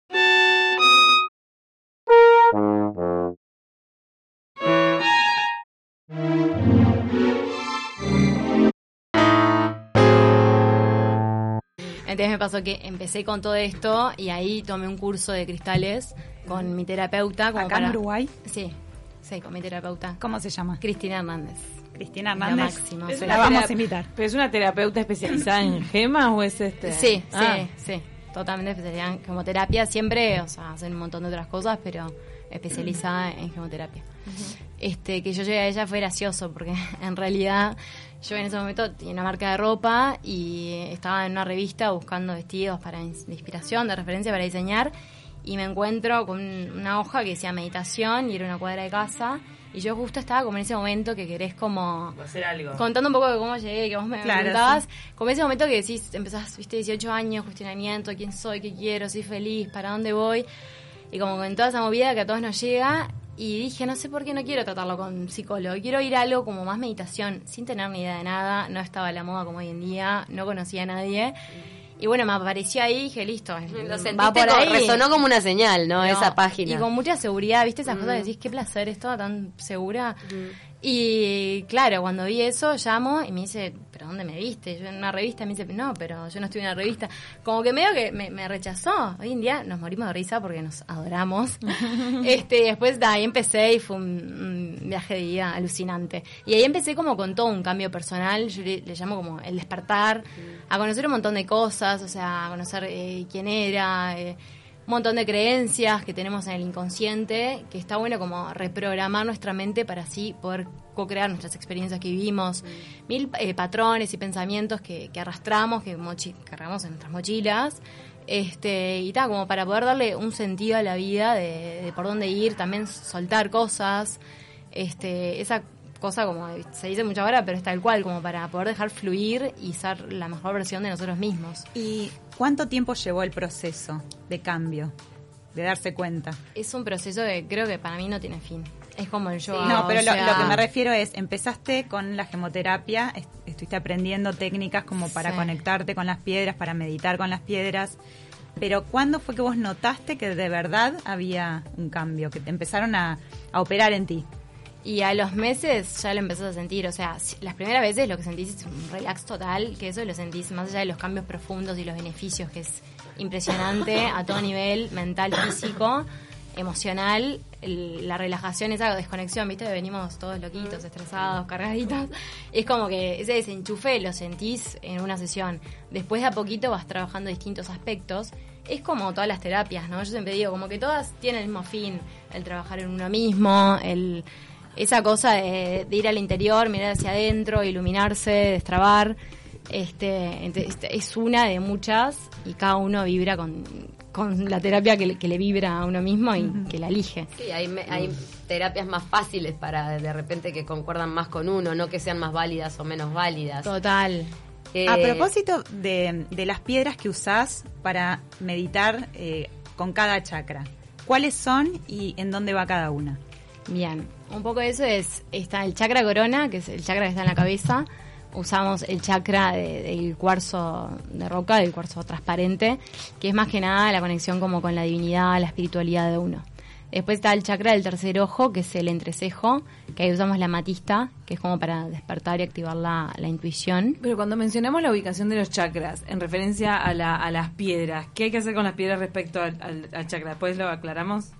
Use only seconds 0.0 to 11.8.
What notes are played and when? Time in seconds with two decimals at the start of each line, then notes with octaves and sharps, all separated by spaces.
0.12 F#4 A5
0.79 D#6
2.10 A#4
2.52 G#2
2.97 F2
4.58 E3 C#5
5.01 G#5 A#5
6.08 D#3 E4
6.50 F#2 A2 A#3 C4
7.02 B3 C#4 F#4 A4 A#4
7.42 A5 C6 D6 E6
7.93 D#2 C#3 G3 D6 B6 C7
8.29 A3 C4 D#4 G4
9.14 A2 A3 D#4
9.95 A2 F#3 C4 G#4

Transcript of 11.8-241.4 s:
Entonces me pasó que empecé con todo esto y ahí tomé un curso de cristales con mi terapeuta. Como ¿Acá en Uruguay? Sí, sí, con mi terapeuta. ¿Cómo se llama? Cristina Hernández. Cristina La Hernández. máxima, Se sí. la vamos a invitar. ¿Pero es una terapeuta especializada en gemas o es este? Sí, Ah. sí, sí. Totalmente especializada en gemoterapia. Siempre, o sea, hacen un montón de otras cosas, pero especializada en gemoterapia. Este, que yo llegué a ella fue gracioso, porque en realidad yo en ese momento tenía una marca de ropa y estaba en una revista buscando vestidos para ins- de inspiración, de referencia para diseñar. Y me encuentro con una hoja que decía meditación y era una cuadra de casa. Y yo justo estaba como en ese momento que querés como Hacer algo. contando un poco de cómo llegué, que vos me Claro, preguntabas, como ese momento que decís, empezás, viste, 18 años, cuestionamiento, quién soy, qué quiero, soy feliz, para dónde voy, y como en toda esa movida que a todos nos llega, y dije, no sé por qué no quiero tratarlo con psicólogo, quiero ir a algo como más meditación, sin tener ni idea de nada, no estaba a la moda como hoy en día, no conocía a nadie, y bueno, me apareció ahí y dije, listo, Lo va por ahí. resonó como una señal, ¿no? No, Esa página. Y con mucha seguridad, ¿viste? Esas cosas que decís, qué placer, es toda tan segura. Y claro, cuando vi eso, llamo y me dice, ¿pero dónde me viste? Yo en una revista me dice, no, pero yo no estoy en una revista. Como que medio que me, me rechazó. Hoy en día nos morimos de risa porque nos adoramos. este, después de ahí empecé y fue un, un viaje de vida alucinante. Y ahí empecé como con todo un cambio personal, yo le, le llamo como el despertar, a conocer un montón de cosas, o sea, a conocer eh, quién era, eh, montón de creencias que tenemos en el inconsciente, que está bueno como reprogramar nuestra mente para así poder co-crear nuestras experiencias que vivimos, mil eh, patrones y pensamientos que, que arrastramos, que cargamos en nuestras mochilas, este, y tal, como para poder darle un sentido a la vida de, de por dónde ir, también soltar cosas, este, esa cosa como se dice mucho ahora, pero es tal cual, como para poder dejar fluir y ser la mejor versión de nosotros mismos. ¿Y cuánto tiempo llevó el proceso de cambio? De darse cuenta. Es un proceso que creo que para mí no tiene fin. Es como el yoga. No, pero lo, sea, lo que me refiero es, empezaste con la gemoterapia, est- estuviste aprendiendo técnicas como para Sí. conectarte con las piedras, para meditar con las piedras, pero ¿cuándo fue que vos notaste que de verdad había un cambio, que te empezaron a, a operar en ti? Y a los meses ya lo empezás a sentir. O sea, las primeras veces lo que sentís es un relax total, que eso lo sentís más allá de los cambios profundos y los beneficios, que es impresionante a todo nivel, mental, físico, emocional. el- la relajación, esa desconexión, ¿viste? Venimos todos loquitos, estresados, cargaditos. Es como que ese desenchufe lo sentís en una sesión. Después de a poquito vas trabajando distintos aspectos. Es como todas las terapias, ¿no? Yo siempre digo, como que todas tienen el mismo fin. El trabajar en uno mismo, el esa cosa de, de ir al interior, mirar hacia adentro, iluminarse, destrabar. Este, este, es una de muchas y cada uno vibra con, con la terapia que, le- que le vibra a uno mismo y que la elige. Sí, hay, me- hay terapias más fáciles para de repente que concuerdan más con uno, no que sean más válidas o menos válidas. Total. Eh, A propósito de, de las piedras que usás para meditar eh, con cada chakra, ¿cuáles son y en dónde va cada una? Bien, un poco de eso es, está el chakra corona, que es el chakra que está en la cabeza. Usamos el chakra de- del cuarzo de roca, del cuarzo transparente, que es más que nada la conexión como con la divinidad, la espiritualidad de uno. Después está el chakra del tercer ojo, que es el entrecejo, que ahí usamos la matista, que es como para despertar y activar la, la intuición. Pero cuando mencionamos la ubicación de los chakras, en referencia a, la, a las piedras, ¿qué hay que hacer con las piedras respecto al, al, al chakra? ¿Después lo aclaramos?